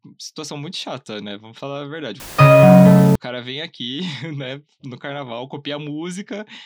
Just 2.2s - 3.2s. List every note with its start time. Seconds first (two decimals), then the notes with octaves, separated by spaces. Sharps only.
2.38 C#3 D#5 D#6
2.62 F#3
2.85 A3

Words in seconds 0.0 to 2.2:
situação muito chata, né? Vamos falar a verdade.